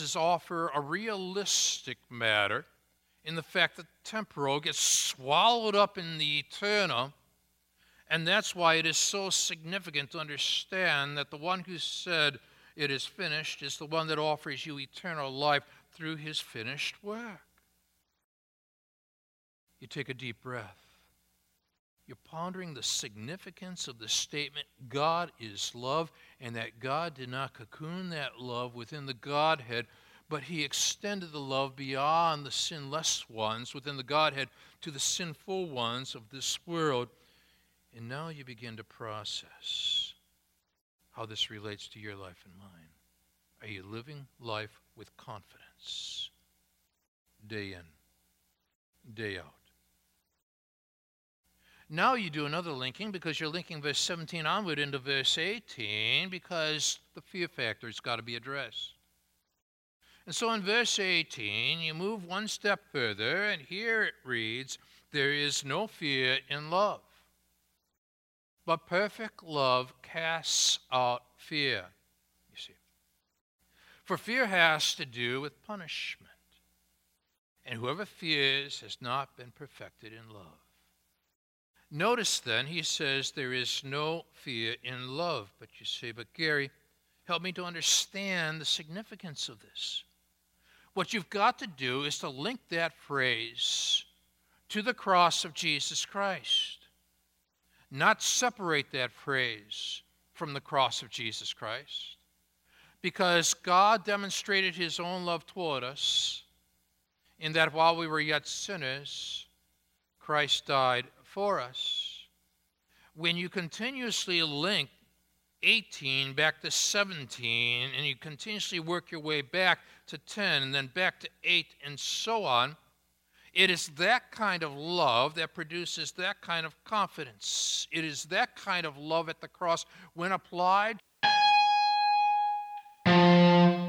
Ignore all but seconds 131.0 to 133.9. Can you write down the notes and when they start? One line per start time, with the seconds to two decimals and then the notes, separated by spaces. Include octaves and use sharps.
131.25 G#5
133.07 F3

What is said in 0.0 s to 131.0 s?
is offer a realistic matter in the fact that temporal gets swallowed up in the eternal. And that's why it is so significant to understand that the one who said, It is finished, is the one that offers you eternal life through his finished work. You take a deep breath. You're pondering the significance of the statement, God is love, and that God did not cocoon that love within the Godhead, but He extended the love beyond the sinless ones within the Godhead to the sinful ones of this world. And now you begin to process how this relates to your life and mine. Are you living life with confidence? Day in, day out. Now you do another linking because you're linking verse 17 onward into verse 18 because the fear factor has got to be addressed. And so in verse 18, you move one step further, and here it reads, There is no fear in love, but perfect love casts out fear. You see. For fear has to do with punishment. And whoever fears has not been perfected in love. Notice then, he says there is no fear in love. But you say, but Gary, help me to understand the significance of this. What you've got to do is to link that phrase to the cross of Jesus Christ, not separate that phrase from the cross of Jesus Christ. Because God demonstrated his own love toward us in that while we were yet sinners, Christ died for us. When you continuously link 18 back to 17 and you continuously work your way back to 10 and then back to 8 and so on, it is that kind of love that produces that kind of confidence. It is that kind of love at the cross, when applied